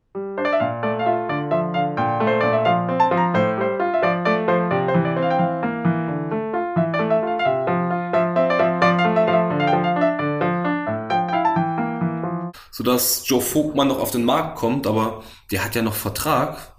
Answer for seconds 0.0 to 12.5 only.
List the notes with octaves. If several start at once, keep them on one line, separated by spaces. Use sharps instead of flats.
G3
D4 C5
D5
E5
A#2 F5
A3 D5
F5
F4 E5
D3 D5
F3 E5
D3 F5
A#2 G5
A3
C5
A#2 D5
E5
F3 F5
C4
A5
F3
A#5
A2 C5
G3 C5
F4
E5
F3 D5
A3 D5
F3 C5
C3 D5
C5
E3
D5
C4
F5
G5
E3 F5
A#3
E3
D3
A3
F4
E3 E5
D5
A3
E5
F4 F5
F5
C3 E5
F3
F4
F3 E5
C4 E5
D5
F3 E5
F3 D5
F5
A3
E5
F3 F5
E5
D3
F5
G5
F3
F5
D4
E5
D3 D5
F3
D4
A2 E5
F3 G5
G5
E4 F5
A5
E3 G5
A#3
E3
F3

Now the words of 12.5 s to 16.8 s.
sodass Joe Vogtmann noch auf den Markt kommt, aber der hat ja noch Vertrag.